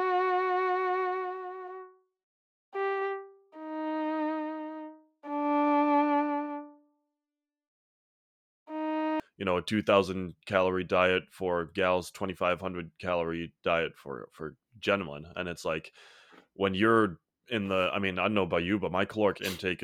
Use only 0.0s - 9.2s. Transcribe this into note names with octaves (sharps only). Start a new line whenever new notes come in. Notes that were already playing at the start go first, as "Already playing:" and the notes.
Already playing: F#4
G4
D#4
D4
D#4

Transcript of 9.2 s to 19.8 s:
you know a 2000 calorie diet for gals 2500 calorie diet for for gentlemen and it's like when you're in the i mean i don't know about you but my caloric intake